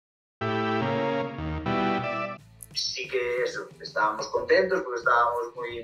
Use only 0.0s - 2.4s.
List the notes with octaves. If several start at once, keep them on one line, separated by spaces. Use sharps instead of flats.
A2 E4 G4
C#3 A#3
D#2
B2 G3 E4
D5 E5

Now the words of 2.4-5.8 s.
Sí que eso, estábamos contentos porque estábamos muy,